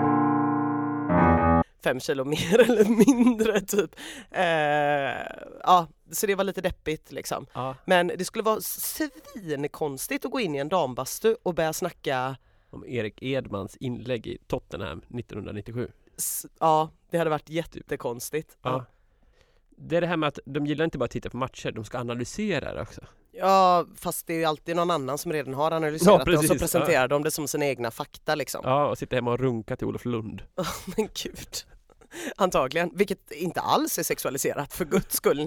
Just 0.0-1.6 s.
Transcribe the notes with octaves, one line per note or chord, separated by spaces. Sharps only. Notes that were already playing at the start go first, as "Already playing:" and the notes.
Already playing: A#2 D3
F2
E2
E2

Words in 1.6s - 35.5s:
5 kilo mer eller mindre typ. Eh, ja, så det var lite deppigt liksom. Ja, Men det skulle vara svinkonstigt att gå in i en dambastu och börja snacka om Erik Edmans inlägg i Tottenham 1997 s- Ja, det hade varit jättekonstigt. Ja. Ja. Det är det här med att de gillar inte bara att titta på matcher, de ska analysera det också. ja, fast det är ju alltid någon annan som redan har analyserat Ja, det och så presenterar de det som sina egna fakta liksom. Ja, och sitta hemma och runka till Olof Lund. Men gud. Antagligen, vilket inte alls är sexualiserat för guds skull.